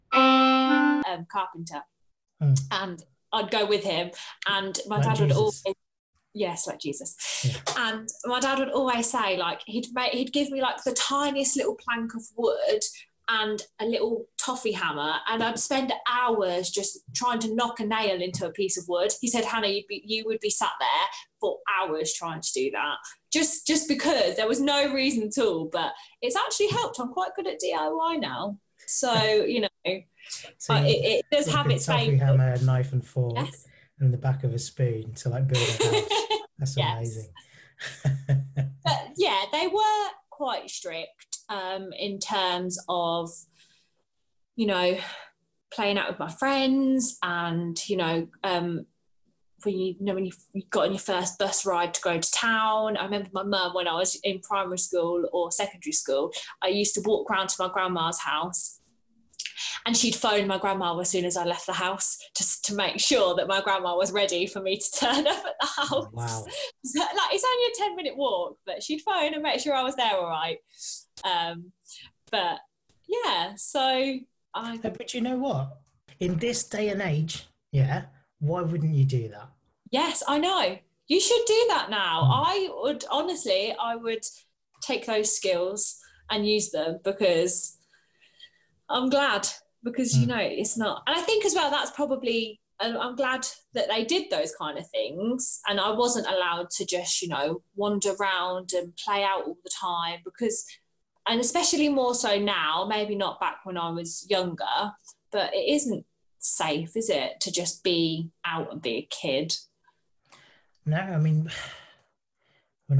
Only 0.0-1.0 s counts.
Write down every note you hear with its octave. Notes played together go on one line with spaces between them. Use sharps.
C4 E6
D4